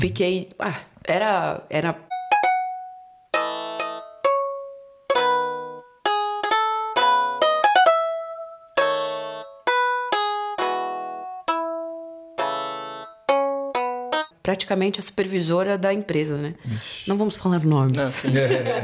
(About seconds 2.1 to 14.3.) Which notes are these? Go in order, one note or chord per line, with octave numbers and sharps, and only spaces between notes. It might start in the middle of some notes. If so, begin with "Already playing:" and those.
Already playing: F#5
G#5
F#5
E3 A3 D#5
D#5
C#5
C#5
D#3 F#3 B3 B4
G#4
G#4
A4
F#3 B3 B4
C#3
D#5
G#5
F#5
E5
D#3 A3 C#5
B4
G#4
E3 G#3 B3 F#4
E4
C#3 E3 A3
C#4
B3
D#4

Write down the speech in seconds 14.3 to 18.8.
praticamente a supervisora da empresa, né? Não vamos falar nomes.